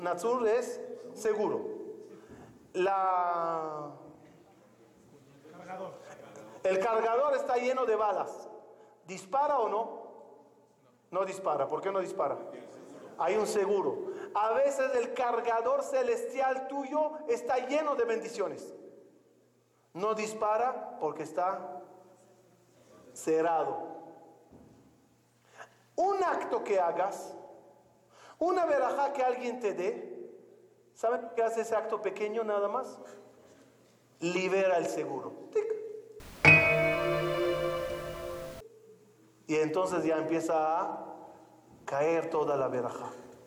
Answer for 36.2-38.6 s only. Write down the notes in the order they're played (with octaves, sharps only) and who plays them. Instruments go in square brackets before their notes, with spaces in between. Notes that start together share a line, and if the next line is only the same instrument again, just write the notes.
[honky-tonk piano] D#3 [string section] F4 C5 D5 [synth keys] E5 [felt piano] C#7 D#7